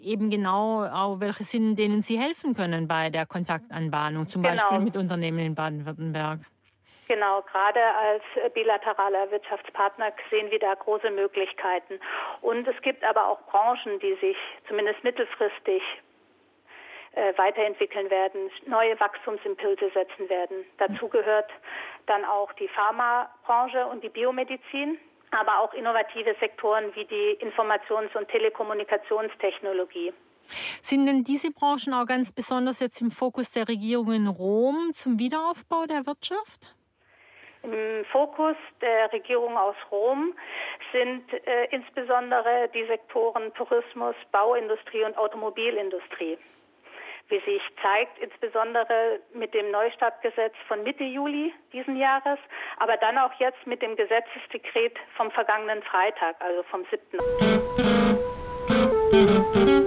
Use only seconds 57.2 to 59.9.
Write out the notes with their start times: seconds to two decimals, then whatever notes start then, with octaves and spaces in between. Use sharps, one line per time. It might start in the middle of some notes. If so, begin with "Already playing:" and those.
Already playing: B4
57.41 G3 A3
57.78 B3
57.84 G#3 A#3
58.70 A3 B3 C5
58.92 A4
59.13 A3 G4
59.20 G#3
59.26 G3 A3 G#4
59.34 A4
59.55 G#3 A#3 G4
59.67 C#4